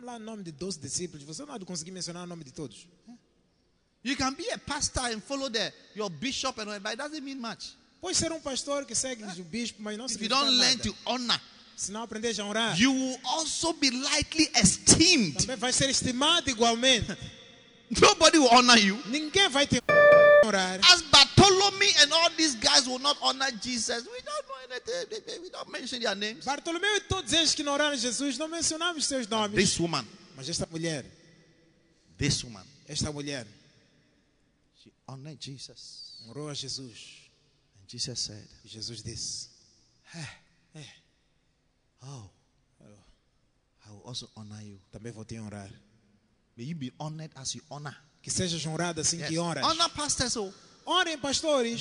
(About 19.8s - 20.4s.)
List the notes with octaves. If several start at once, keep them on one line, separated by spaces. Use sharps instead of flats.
D5
D5